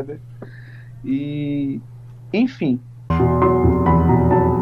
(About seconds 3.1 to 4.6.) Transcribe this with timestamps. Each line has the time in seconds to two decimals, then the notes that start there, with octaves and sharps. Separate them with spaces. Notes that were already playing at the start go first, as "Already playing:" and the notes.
Already playing: E2 C6
3.19 B2
3.42 F#3 C6
3.64 F1
3.86 E2 B5
4.08 B2 A#5
4.31 F#3 A5